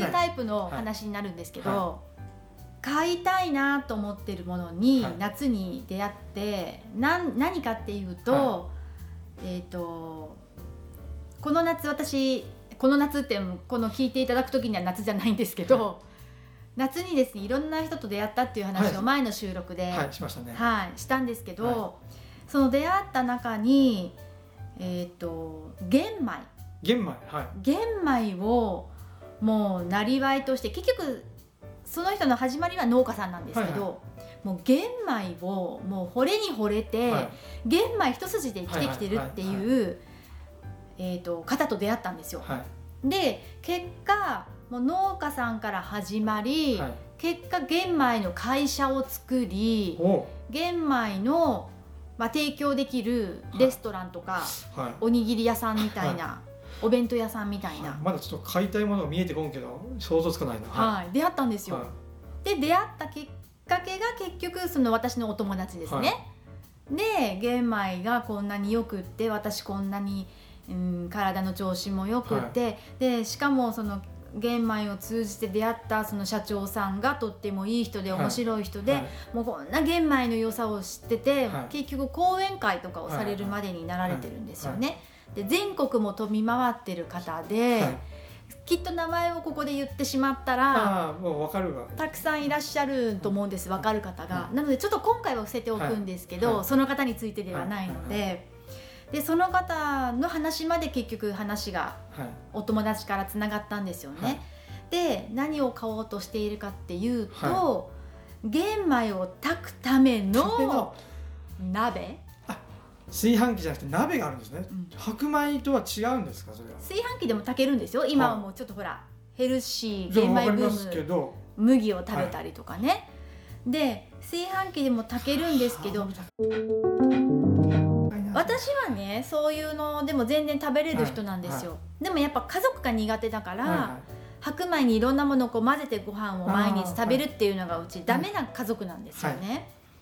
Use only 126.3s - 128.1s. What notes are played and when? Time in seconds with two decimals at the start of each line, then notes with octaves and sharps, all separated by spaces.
126.39 A3
126.54 A3
126.69 A3
126.84 F#4
127.00 C4
127.14 C4
127.29 D3
127.43 G2
127.58 D#3
127.74 D#3
127.89 A#3